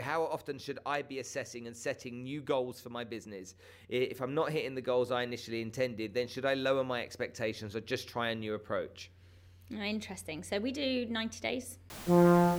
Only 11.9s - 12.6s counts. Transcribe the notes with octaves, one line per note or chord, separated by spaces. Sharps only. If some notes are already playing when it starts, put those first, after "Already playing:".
F3